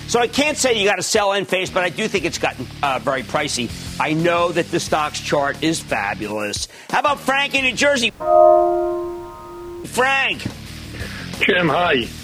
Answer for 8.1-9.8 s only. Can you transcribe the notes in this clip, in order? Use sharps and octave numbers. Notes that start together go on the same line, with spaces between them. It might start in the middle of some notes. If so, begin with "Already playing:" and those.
D#4 F4 D#5 E5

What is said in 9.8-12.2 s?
Frank. Jim, hi.